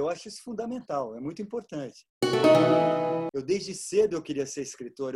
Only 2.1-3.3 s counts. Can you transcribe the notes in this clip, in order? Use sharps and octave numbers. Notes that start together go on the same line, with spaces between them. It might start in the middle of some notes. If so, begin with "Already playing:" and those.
F#4
A3
D#4
E3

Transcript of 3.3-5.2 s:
Eu, desde cedo, eu queria ser escritor.